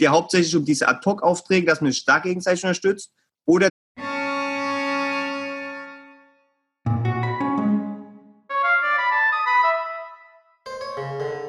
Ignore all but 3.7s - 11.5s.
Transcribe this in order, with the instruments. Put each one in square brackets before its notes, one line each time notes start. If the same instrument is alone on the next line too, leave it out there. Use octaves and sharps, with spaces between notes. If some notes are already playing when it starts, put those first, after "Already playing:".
[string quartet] C#4 A5 C#6 D#6 F6
[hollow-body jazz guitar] A#2
F#4
B5
C#4
G#3
[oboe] C#5
F5
D5
B5
A5
D#6
B5
E5
[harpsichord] C5
C#5
C#3
D3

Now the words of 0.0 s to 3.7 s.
ja hauptsächlich um diese Ad-Hoc-Aufträge, dass man sich da gegenseitig unterstützt. Oder